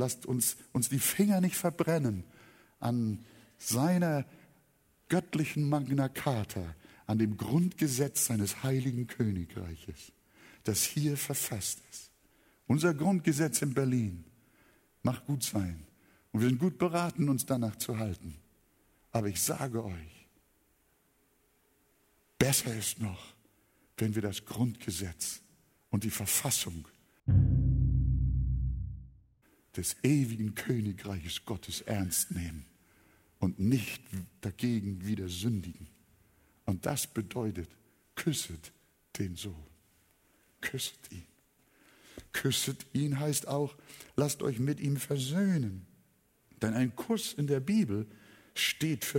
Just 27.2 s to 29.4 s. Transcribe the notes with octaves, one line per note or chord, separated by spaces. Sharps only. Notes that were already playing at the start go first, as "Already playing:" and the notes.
B1 F#2 C3